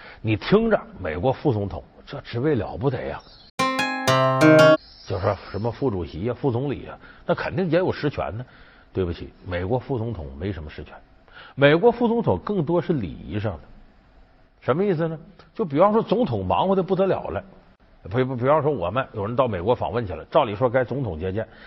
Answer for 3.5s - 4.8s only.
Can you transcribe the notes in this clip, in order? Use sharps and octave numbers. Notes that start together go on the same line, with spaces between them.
C4
G#5
C3
D#3
C#4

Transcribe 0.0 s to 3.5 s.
你听着，美国副总统这职位了不得呀，